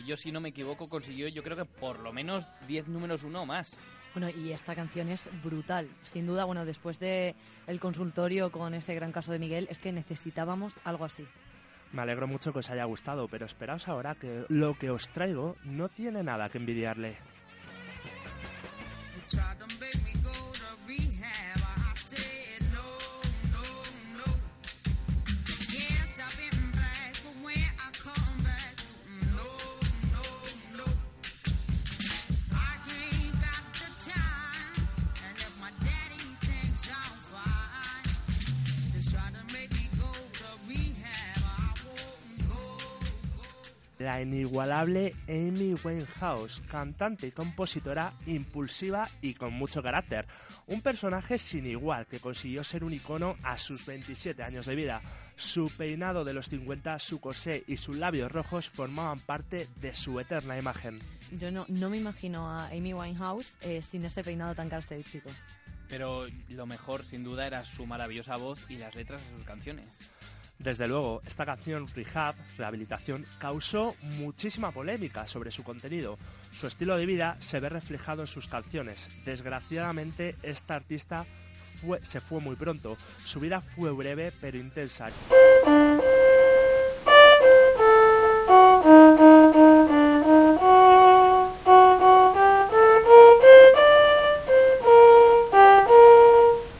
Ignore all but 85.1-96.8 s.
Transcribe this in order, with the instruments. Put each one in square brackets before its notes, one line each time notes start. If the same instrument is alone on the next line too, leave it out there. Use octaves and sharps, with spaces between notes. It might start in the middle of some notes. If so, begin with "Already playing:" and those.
[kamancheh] C5
D4
C5
D5
C5
A4
F#4
D#4
D#4
D#4
D4
D#4
F#4
F#4
F#4
G4
A4
A#4
C5
D5
C5
A#4
G4
A#4